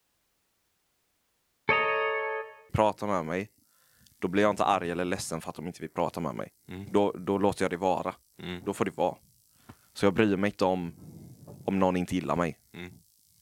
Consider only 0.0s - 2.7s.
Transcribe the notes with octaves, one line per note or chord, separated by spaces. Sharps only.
A4 C#5 D#5 A#5